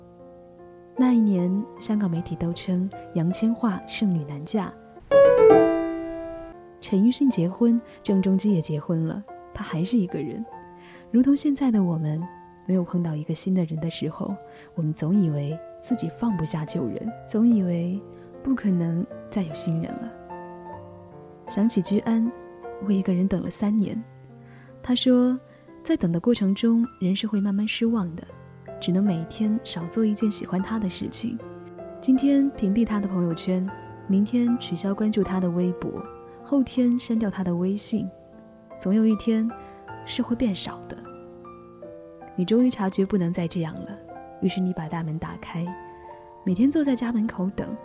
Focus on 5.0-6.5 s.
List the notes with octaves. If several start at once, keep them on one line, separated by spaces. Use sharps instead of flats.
C#5
B4
A4
E4 G4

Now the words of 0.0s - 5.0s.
那一年，香港媒体都称杨千嬅剩女难嫁，